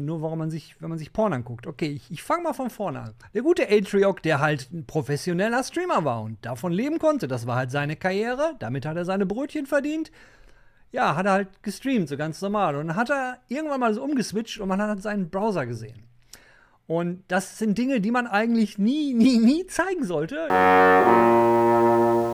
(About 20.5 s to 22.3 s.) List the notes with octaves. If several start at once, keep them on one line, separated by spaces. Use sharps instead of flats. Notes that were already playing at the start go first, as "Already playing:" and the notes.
Already playing: F#2
A#2